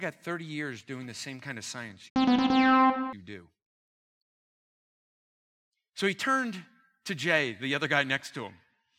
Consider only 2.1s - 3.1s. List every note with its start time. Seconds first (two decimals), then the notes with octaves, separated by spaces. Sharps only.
2.16 C4
2.27 B3
2.38 C4
2.50 C4